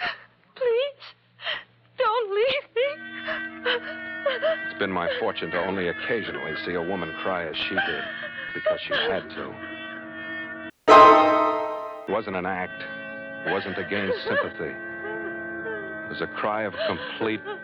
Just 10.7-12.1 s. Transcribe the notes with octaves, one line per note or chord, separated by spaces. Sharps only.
D#4 A4 E5 G5 C6 D#6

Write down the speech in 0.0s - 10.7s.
Please. Don't leave me. It's been my fortune to only occasionally see a woman cry as she did because she had to.